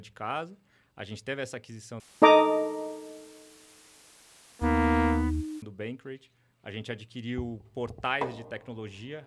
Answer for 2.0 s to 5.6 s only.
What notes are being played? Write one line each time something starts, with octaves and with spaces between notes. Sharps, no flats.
D#4 A4 D#5 A#5 D6
D#2 A#3 B3 D#4